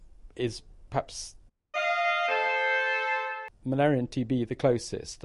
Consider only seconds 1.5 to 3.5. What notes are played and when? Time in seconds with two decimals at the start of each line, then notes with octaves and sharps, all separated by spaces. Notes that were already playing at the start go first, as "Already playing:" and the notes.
1.75 D#5 F5
2.28 A4 C5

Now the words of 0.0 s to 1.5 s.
is perhaps